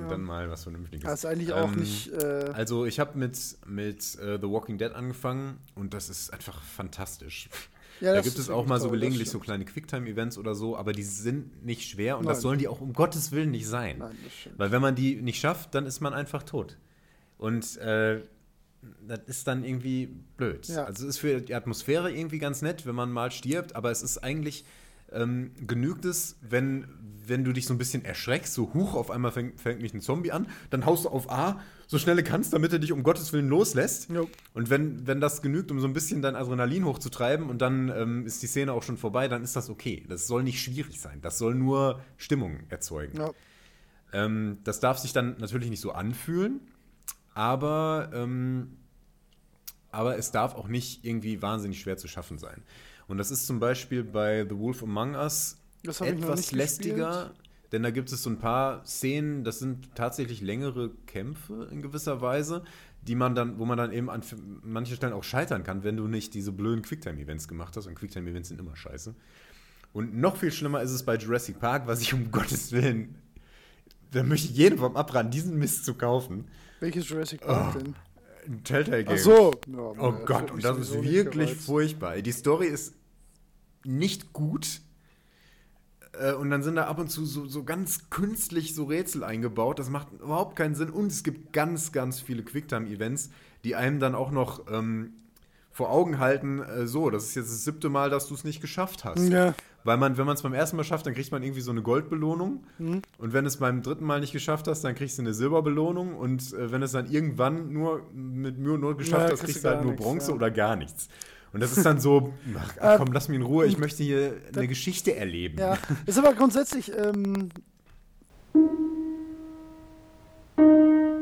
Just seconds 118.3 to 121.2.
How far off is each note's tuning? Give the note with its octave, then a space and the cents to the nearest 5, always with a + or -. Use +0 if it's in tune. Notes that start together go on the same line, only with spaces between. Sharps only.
D#4 +35
D#4 -10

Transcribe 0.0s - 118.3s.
und dann mal was Vernünftiges. Das ist eigentlich ähm, auch nicht. Äh also, ich habe mit, mit uh, The Walking Dead angefangen und das ist einfach fantastisch. Ja, da gibt es auch mal so gelegentlich so kleine Quicktime-Events oder so, aber die sind nicht schwer und Nein. das sollen die auch um Gottes Willen nicht sein. Nein, Weil wenn man die nicht schafft, dann ist man einfach tot. Und äh, das ist dann irgendwie blöd. Ja. Also es ist für die Atmosphäre irgendwie ganz nett, wenn man mal stirbt, aber es ist eigentlich ähm, genügt es, wenn, wenn du dich so ein bisschen erschreckst, so hoch, auf einmal fängt, fängt mich ein Zombie an, dann haust du auf A, so schnell du kannst, damit er dich um Gottes Willen loslässt. Jo. Und wenn, wenn das genügt, um so ein bisschen dein Adrenalin hochzutreiben und dann ähm, ist die Szene auch schon vorbei, dann ist das okay. Das soll nicht schwierig sein. Das soll nur Stimmung erzeugen. Ja. Ähm, das darf sich dann natürlich nicht so anfühlen, aber, ähm, aber es darf auch nicht irgendwie wahnsinnig schwer zu schaffen sein. Und das ist zum Beispiel bei The Wolf Among Us etwas lästiger, gespielt. denn da gibt es so ein paar Szenen, das sind tatsächlich längere Kämpfe in gewisser Weise, die man dann, wo man dann eben an manchen Stellen auch scheitern kann, wenn du nicht diese blöden Quicktime-Events gemacht hast. Und Quicktime-Events sind immer scheiße. Und noch viel schlimmer ist es bei Jurassic Park, was ich um Gottes Willen, da möchte ich jedem vom abraten, diesen Mist zu kaufen. Welches Jurassic Park oh. denn? Ein Telltale Game. Ach so. Ja, oh Gott, und das ist wirklich furchtbar. Die Story ist nicht gut. Äh, und dann sind da ab und zu so, so ganz künstlich so Rätsel eingebaut. Das macht überhaupt keinen Sinn. Und es gibt ganz, ganz viele Quicktime-Events, die einem dann auch noch ähm, vor Augen halten, äh, so, das ist jetzt das siebte Mal, dass du es nicht geschafft hast. Ja. Weil man, wenn man es beim ersten Mal schafft, dann kriegt man irgendwie so eine Goldbelohnung. Mhm. Und wenn es beim dritten Mal nicht geschafft hast, dann kriegst du eine Silberbelohnung. Und äh, wenn es dann irgendwann nur mit Mühe und Not geschafft ja, hast, kriegst du halt nur Bronze ja. oder gar nichts. Und das ist dann so, ach, ach komm, lass mich in Ruhe, ich möchte hier eine Geschichte erleben. Ja, ist aber grundsätzlich, ähm,